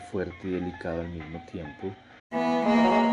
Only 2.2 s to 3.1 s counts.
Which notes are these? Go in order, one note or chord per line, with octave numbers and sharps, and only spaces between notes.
E3 B3
G#3 A#3
E3
F#3
G#3